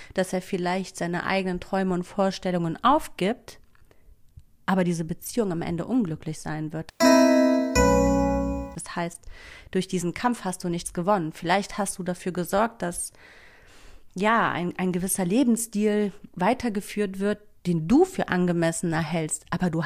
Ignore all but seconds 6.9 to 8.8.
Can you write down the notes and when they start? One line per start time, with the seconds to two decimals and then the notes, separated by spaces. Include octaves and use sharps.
7.01 B3 C4 D#4 E4 A#4
7.76 B1 A3 C#4 B4